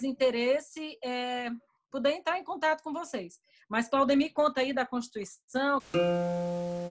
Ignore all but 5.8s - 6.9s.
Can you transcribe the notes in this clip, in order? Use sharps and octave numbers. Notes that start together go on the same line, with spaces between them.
F3